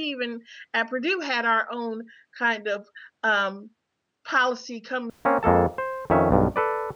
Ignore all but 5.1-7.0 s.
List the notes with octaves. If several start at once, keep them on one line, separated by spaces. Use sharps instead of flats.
A#3 C4 C#4
F2 G#3 A#3 A4 A5
C5
F2 D#3 C#4 E5
B1 G2
A4 B4 D5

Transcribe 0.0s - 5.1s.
even at Purdue had our own kind of um, policy come